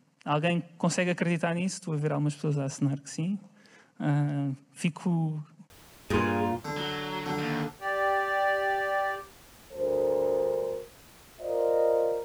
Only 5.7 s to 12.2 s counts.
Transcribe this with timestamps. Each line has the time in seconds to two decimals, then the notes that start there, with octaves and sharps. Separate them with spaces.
6.10 G2 A#2 F4 G#4 C6
6.65 D3
6.77 F#3
7.26 D3
7.39 D#2
7.80 G4 D5
9.73 D2 G2 A4 A#4 C5
11.40 F4 A#4 C5 D5 D#5